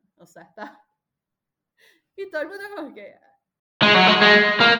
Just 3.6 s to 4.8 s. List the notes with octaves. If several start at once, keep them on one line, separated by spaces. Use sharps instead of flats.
G#3
F#3
G#3
G#3
A#3